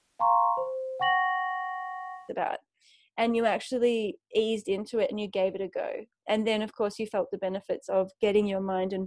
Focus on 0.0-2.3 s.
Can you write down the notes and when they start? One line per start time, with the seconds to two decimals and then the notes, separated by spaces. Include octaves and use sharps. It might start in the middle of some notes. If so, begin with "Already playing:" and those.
0.19 F5 G#5 A#5 C6 C#6
0.57 C5
1.00 F#5 G5 C#6 A#6 F#7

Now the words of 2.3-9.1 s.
about? And you actually eased into it and you gave it a go. And then, of course, you felt the benefits of getting your mind and